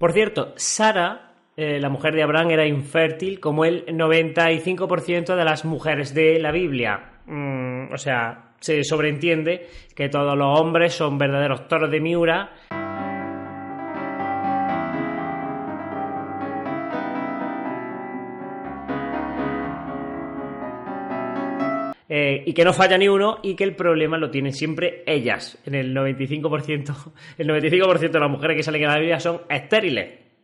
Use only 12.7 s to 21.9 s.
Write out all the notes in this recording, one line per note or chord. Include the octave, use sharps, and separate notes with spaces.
G2 E4
G3 C#4
G2 E4
G3 C#4
G2 G4
E4
D#4
G3 C#4 E4
G2 G4
G3 C#4
E2 E4
C#3 G#3 E4
E2 G4
C#3 G#3 E4
G2 D#4
E4
D#3 G#3 C#4 G4
G2
D#3 G#3 C#4
C#3 E4
G3 B3 D#4
C#3 E4
G3 B3 D#4
B2 E4
G3 C#4
B2
G3 C#4
C#2
C#3 G#3 B3
C#2 D#4
C#3 G#3 B3
E2
C#3 G#3 C#4
E2 E4
C#3 G#3 C#4
B2 D#5
G3 C#4
B2 E5
G3 C#4
C#3 E5